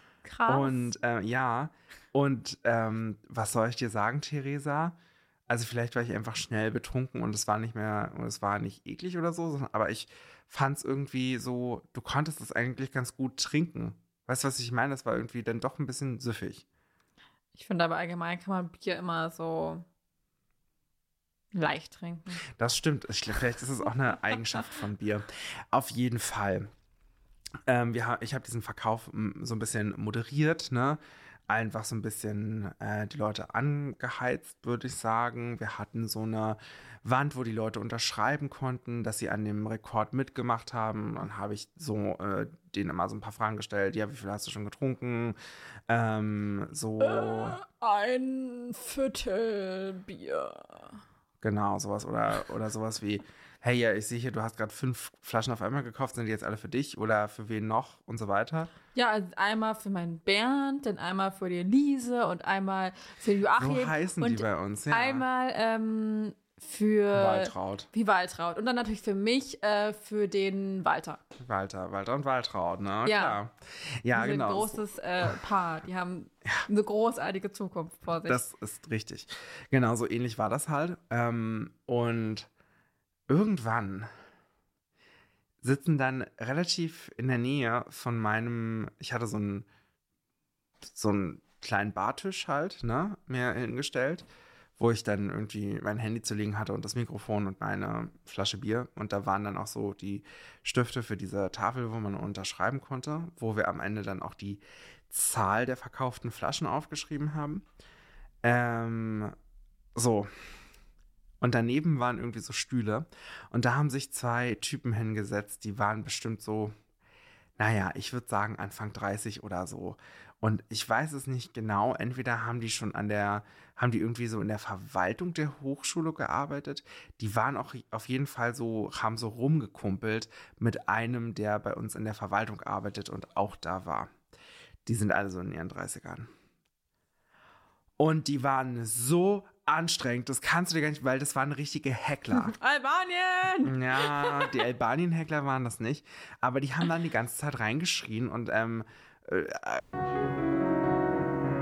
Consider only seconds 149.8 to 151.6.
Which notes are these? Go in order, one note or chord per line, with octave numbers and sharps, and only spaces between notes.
C#2 F#4
G#4
C#3
E4
F#3
D#4
C#2 F#4
C#2
C#3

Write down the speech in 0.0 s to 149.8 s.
Krass. Und äh, ja, und ähm, was soll ich dir sagen, Theresa? Also vielleicht war ich einfach schnell betrunken und es war nicht mehr, und es war nicht eklig oder so, sondern, aber ich fand es irgendwie so, du konntest es eigentlich ganz gut trinken. Weißt du, was ich meine? Das war irgendwie dann doch ein bisschen süffig. ich finde aber allgemein kann man Bier immer so leicht trinken. Das stimmt. Vielleicht ist es auch eine Eigenschaft von Bier. Auf jeden Fall. Ähm, wir, ich habe diesen Verkauf m, so ein bisschen moderiert, ne? Einfach so ein bisschen äh, die Leute angeheizt, würde ich sagen. Wir hatten so eine Wand, wo die Leute unterschreiben konnten, dass sie an dem Rekord mitgemacht haben. Dann habe ich so äh, denen immer so ein paar Fragen gestellt. Ja, wie viel hast du schon getrunken? Ähm, so. Ein Viertel Bier. Genau, sowas oder, oder sowas wie, hey, ja, ich sehe hier, du hast gerade fünf Flaschen auf einmal gekauft, sind die jetzt alle für dich oder für wen noch und so weiter. Ja, also einmal für meinen Bernd, dann einmal für die Elise und einmal für Joachim. So heißen die bei uns, ja. Einmal ähm, für Waltraud. Wie Waltraud. Und dann natürlich für mich, äh, für den Walter. Walter, Walter und Waltraud, ne? Ja. Klar. Ja, genau. ein großes äh, Paar. Die haben eine großartige Zukunft vor sich. Das ist richtig. Genau, so ähnlich war das halt. Ähm, und irgendwann sitzen dann relativ in der Nähe von meinem, ich hatte so einen, so einen kleinen Bartisch halt, ne, mir hingestellt, wo ich dann irgendwie mein Handy zu liegen hatte und das Mikrofon und meine Flasche Bier. Und da waren dann auch so die Stifte für diese Tafel, wo man unterschreiben konnte, wo wir am Ende dann auch die Zahl der verkauften Flaschen aufgeschrieben haben. Ähm, so. Und daneben waren irgendwie so Stühle. Und da haben sich zwei Typen hingesetzt, die waren bestimmt so, naja, ich würde sagen Anfang 30 oder so. Und ich weiß es nicht genau. Entweder haben die schon an der, haben die irgendwie so in der Verwaltung der Hochschule gearbeitet. Die waren auch auf jeden Fall so, haben so rumgekumpelt mit einem, der bei uns in der Verwaltung arbeitet und auch da war. Die sind alle so in ihren 30ern. Und die waren so anstrengend, das kannst du dir gar nicht, weil das waren richtige Heckler. Albanien! Ja, die Albanien-Heckler waren das nicht. Aber die haben dann die ganze Zeit reingeschrien und ähm, äh,